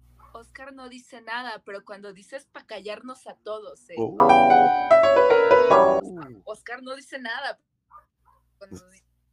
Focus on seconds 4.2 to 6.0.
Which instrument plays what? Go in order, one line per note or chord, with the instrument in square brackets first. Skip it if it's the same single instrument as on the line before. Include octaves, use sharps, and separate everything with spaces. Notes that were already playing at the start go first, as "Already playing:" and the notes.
Already playing: [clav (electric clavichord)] E2 C#3 G3 [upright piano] B5
[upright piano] G5
F#5
E5
C#5
B4
A#4
B4
[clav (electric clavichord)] F#2 E3 G3 [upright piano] C#5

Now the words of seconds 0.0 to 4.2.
Oscar no dice nada, pero cuando dices para callarnos a todos, eh, Oh.